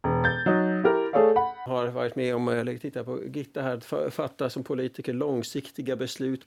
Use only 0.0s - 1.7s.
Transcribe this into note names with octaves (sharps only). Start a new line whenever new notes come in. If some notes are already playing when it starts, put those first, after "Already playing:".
E1
G6 A6
F#3 D#4
E4 G4 A#4
A3 G#4 A4 C#5 D5 F5
F#5 B5